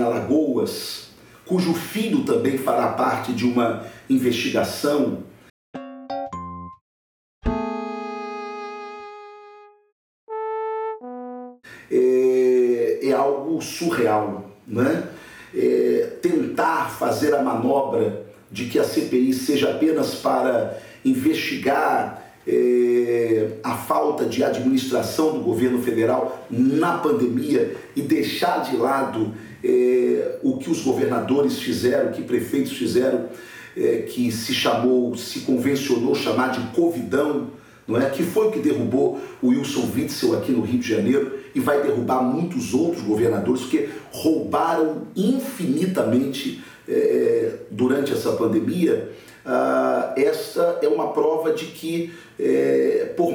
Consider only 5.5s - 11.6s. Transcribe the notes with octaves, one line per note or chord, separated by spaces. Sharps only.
C4 C#5 F5
C#4 C#5 F5 G5
F2 C6
A3 B3 G#4
A4
B3